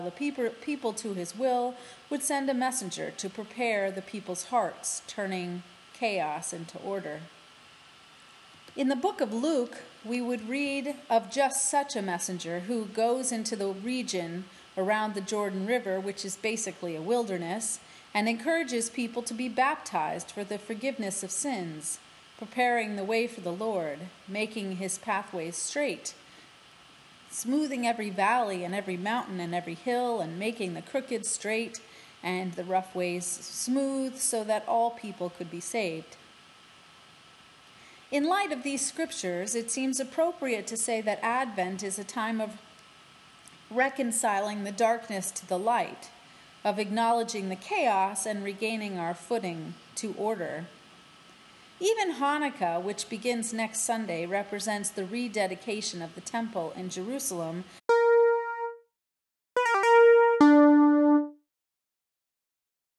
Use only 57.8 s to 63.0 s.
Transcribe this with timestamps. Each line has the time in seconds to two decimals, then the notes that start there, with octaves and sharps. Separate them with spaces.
57.89 A#4
59.56 B4
59.66 A#4
59.74 G4
59.83 A#4
60.41 D4